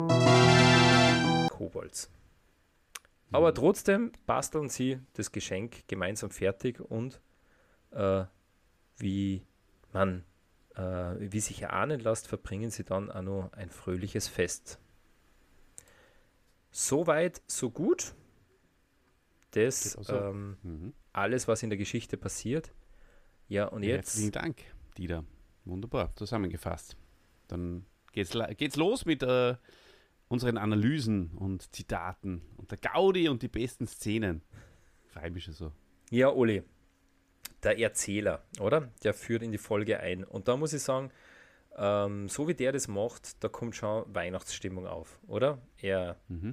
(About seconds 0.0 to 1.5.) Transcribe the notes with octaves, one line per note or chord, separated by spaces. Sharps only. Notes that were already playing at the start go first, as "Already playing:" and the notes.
Already playing: E3
B2 E5
E5
B2 F5
G5
E2
A5
B3 G5
F4 A5
B3 A5
E3 G5
E3